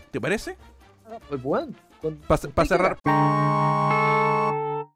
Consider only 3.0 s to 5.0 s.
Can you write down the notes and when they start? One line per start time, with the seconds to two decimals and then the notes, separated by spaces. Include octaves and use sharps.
3.06 D3 G#3 G5 A#5 C#6
3.91 A4